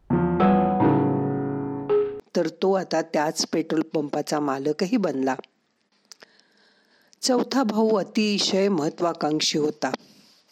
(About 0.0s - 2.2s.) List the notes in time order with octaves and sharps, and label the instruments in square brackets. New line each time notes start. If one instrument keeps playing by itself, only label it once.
[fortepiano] E2 F3
[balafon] G3 [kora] B3 C#4 E4
[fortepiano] A2 C#3 F#3 [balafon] D#4 A#4
[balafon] G#4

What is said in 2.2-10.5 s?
तर तो आता त्याच पेट्रोल पंपाचा मालकही बनला. चौथा भाऊ अतिशय महत्वाकांक्षी होता.